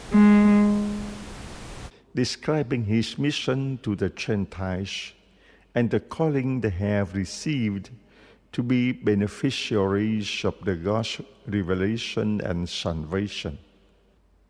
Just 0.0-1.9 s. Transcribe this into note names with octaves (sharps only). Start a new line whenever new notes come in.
G#3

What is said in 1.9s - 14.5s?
describing his mission to the Gentiles and the calling they have received to be beneficiaries of the God's revelation and salvation.